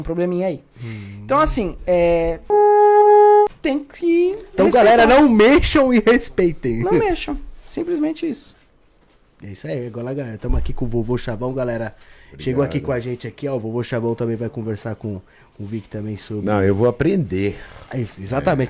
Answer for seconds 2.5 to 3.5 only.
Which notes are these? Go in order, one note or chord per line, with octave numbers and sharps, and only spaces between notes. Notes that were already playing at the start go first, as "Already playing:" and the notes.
Already playing: G#4
G#4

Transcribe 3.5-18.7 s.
tem que Então, respeitar. galera, não mexam e respeitem. Não mexam. Simplesmente isso. É isso aí, agora galera, estamos aqui com o vovô Chavão, galera. Chegou aqui com a gente aqui, ó. O vovô Chavão também vai conversar com, com o Vic também sobre. Não, eu vou aprender. Aí, exatamente,